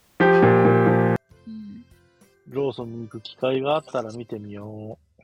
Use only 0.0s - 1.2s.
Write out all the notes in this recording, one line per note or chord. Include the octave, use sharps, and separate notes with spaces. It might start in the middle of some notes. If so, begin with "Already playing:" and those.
F3 G4
A#2
A#2
F3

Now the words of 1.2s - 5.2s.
うん。ローソンに行く機会があったら見てみよ